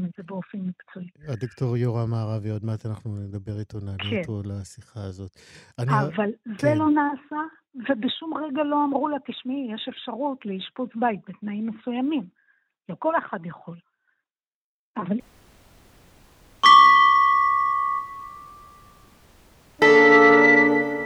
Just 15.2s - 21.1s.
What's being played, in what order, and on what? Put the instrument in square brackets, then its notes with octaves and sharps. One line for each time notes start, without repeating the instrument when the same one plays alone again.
[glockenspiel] C#6 D6 B6
[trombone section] C#3 A#3 D4 [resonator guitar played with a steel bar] A4 [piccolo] B6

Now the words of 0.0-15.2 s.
את זה באופן מקצועי. הדוקטור יורם מערבי, עוד מעט אנחנו נדבר איתו, נעלה כן. אותו לשיחה הזאת. אני... אבל כן. זה לא נעשה, ובשום רגע לא אמרו לה, תשמעי, יש אפשרות לאשפוז בית בתנאים מסוימים. לא כל אחד יכול. אבל